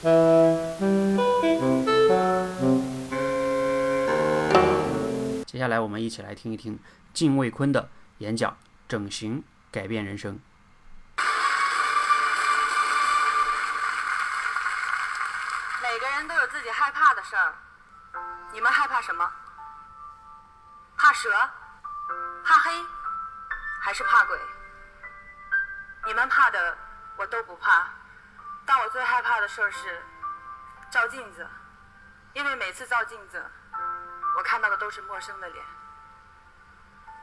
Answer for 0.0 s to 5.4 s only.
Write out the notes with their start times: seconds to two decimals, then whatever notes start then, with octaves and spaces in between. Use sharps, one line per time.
0.05 E3
0.81 G3
1.18 B4
1.43 E4
1.61 C3
1.87 A4
2.09 F#3
2.60 C3
3.11 C#3 C5
4.07 D#2
4.51 E2 E3 F#3 G3 D6
4.83 C3 A3